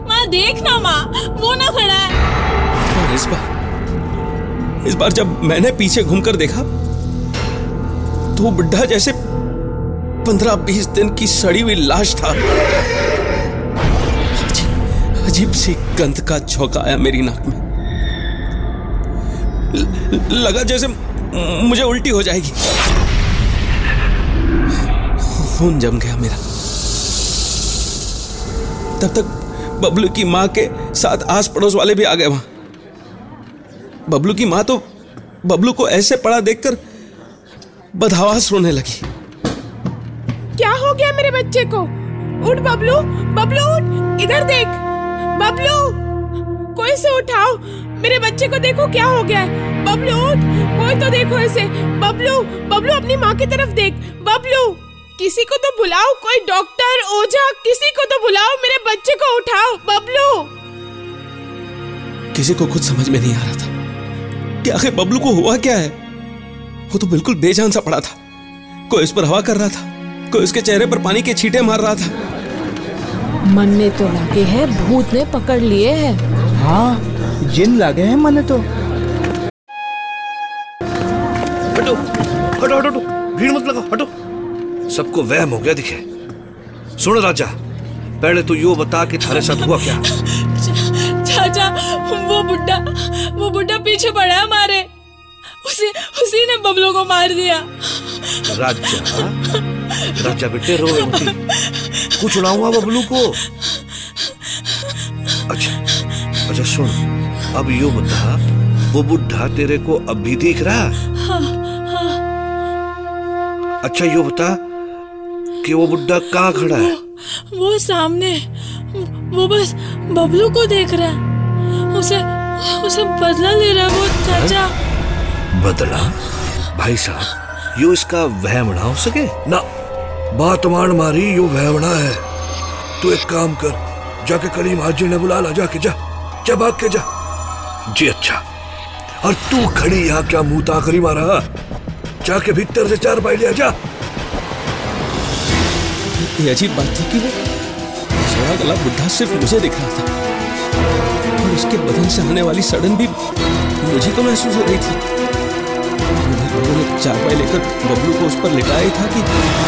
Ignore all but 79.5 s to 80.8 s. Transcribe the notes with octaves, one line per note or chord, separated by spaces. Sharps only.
G#5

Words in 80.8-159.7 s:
हटो हटो हटो हटो भीड़ मत लगाओ हटो। सबको वहम हो गया दिखे। सुन राजा पहले तो यो बता कि थारे साथ हुआ क्या? चाचा वो बुढ़ा वो बुढ़ा पीछे पड़ा है हमारे। उसी उसी ने बबलू को मार दिया। राजा राजा बेटे रो मती। कुछ ना हुआ बबलू को? अच्छा अच्छा सुन अब यो बता वो बुढ़ा तेरे को अब भी दिख रहा? हाँ, हाँ। अच्छा यो बता कि वो बुढ़ा कहाँ खड़ा है? वो सामने वो बस बबलू को देख रहा है। उसे उसे बदला ले रहा है वो चाचा। बदला। भाई साहब, यो इसका वहमना हो सके? ना। बात मान मारी, यो वहमना है। तू एक काम कर, जाके करीम हाजी ने बुला ला, जाके जा। जा भाग के जा। जी अच्छा। और तू खड़ी यहाँ क्या मुँह ताकरी मारा? जाके भीतर से चार पाई लिया जा। ये अजीब बात थी कि वो सोया गला बुढ़ा सिर्फ़ मुझे दिख रहा था। और उसके बदन से आने वाली सड़न भी मुझे तो महसूस हो रही थी। चारपाई लेकर बबलू को उस पर लिटाया था कि